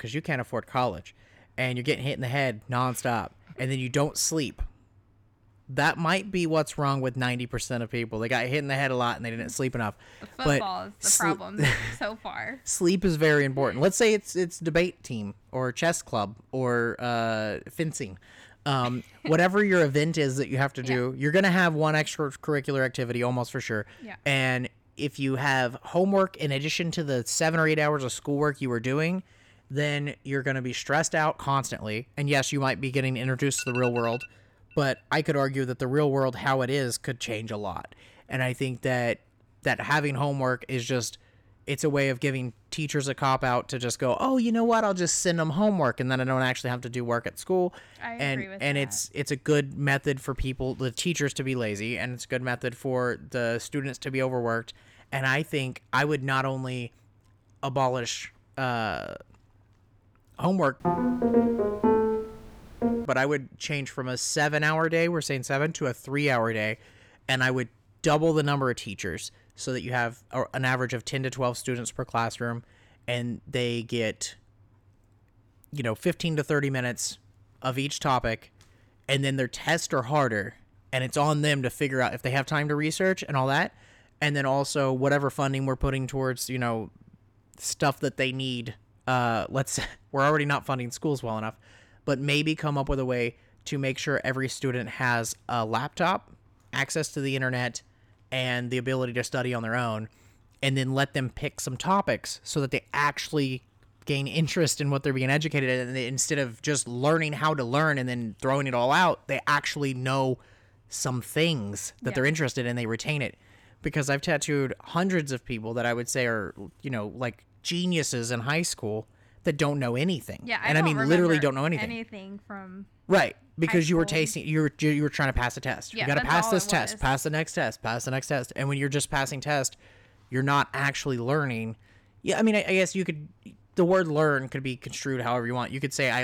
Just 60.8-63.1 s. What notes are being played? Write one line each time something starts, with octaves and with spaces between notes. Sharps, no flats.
F3
B3
A#3
A#3
G#3
A3
A#3